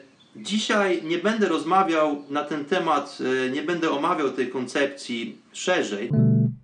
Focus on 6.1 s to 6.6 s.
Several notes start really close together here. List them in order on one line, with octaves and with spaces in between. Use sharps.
D3 A3 B2 G3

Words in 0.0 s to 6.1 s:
dzisiaj nie będę rozmawiał na ten temat, e, nie będę omawiał tej koncepcji szerzej.